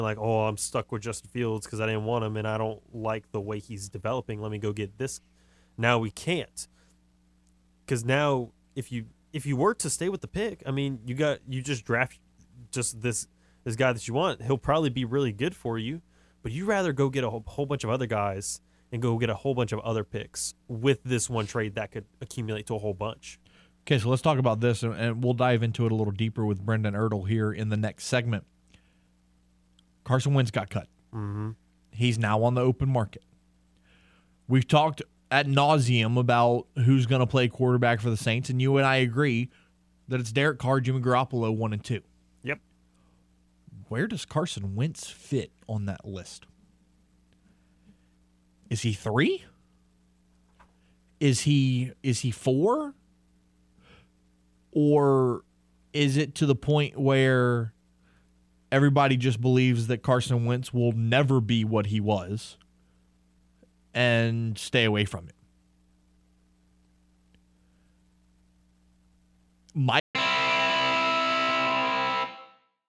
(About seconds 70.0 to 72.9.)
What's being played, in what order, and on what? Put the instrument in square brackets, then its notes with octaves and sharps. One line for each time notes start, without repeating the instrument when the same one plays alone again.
[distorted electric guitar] C4 E4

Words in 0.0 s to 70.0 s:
like, oh, I'm stuck with Justin Fields because I didn't want him and I don't like the way he's developing. Let me go get this. Now we can't. Because now if you if you were to stay with the pick, I mean, you got you just draft just this this guy that you want. He'll probably be really good for you, but you'd rather go get a whole, whole bunch of other guys and go get a whole bunch of other picks with this one trade that could accumulate to a whole bunch. Okay, so let's talk about this, and- and we'll dive into it a little deeper with Brendan Ertl here in the next segment. Carson Wentz got cut. Mm-hmm. He's now on the open market. We've talked at nauseum about who's going to play quarterback for the Saints, and you and I agree that it's Derek Carr, Jimmy Garoppolo, one and two. Where does Carson Wentz fit on that list? Is he three? Is he is he four? Or is it to the point where everybody just believes that Carson Wentz will never be what he was and stay away from it? My